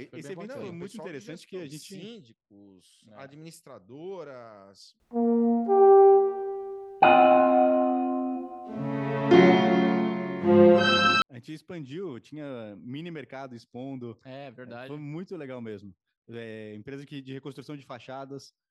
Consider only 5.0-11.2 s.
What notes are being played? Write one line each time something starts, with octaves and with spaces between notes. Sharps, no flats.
A#3
G4
C4 F4 D#5 F#5
C#3 A3
F#3 F4
G#2 F3
E6 G6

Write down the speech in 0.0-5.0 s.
e- Foi esse bem evento é bacana. muito interessante que a gente- Síndicos, É. administradoras.